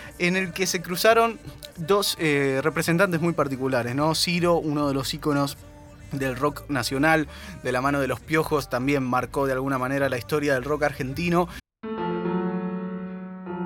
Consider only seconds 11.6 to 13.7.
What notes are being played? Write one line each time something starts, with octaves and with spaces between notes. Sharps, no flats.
A3
F3
F3
F#3
F3
F#3